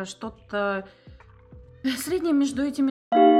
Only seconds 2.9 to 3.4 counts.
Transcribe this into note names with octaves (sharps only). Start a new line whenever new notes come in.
A#3 D#4 G4 F5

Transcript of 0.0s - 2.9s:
что-то среднее между этими